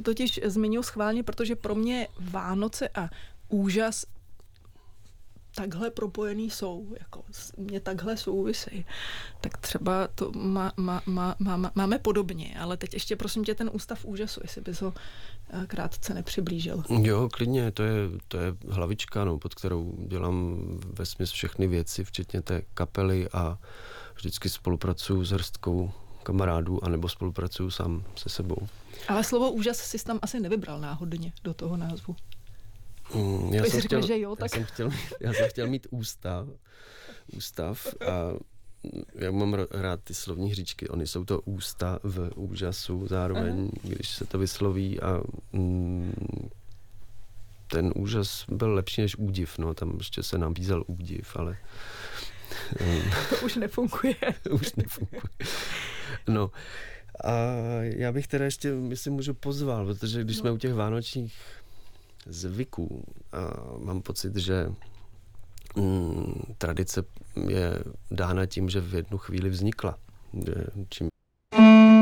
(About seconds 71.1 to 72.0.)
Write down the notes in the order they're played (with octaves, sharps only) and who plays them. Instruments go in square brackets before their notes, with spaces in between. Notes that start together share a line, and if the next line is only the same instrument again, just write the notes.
[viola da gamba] A3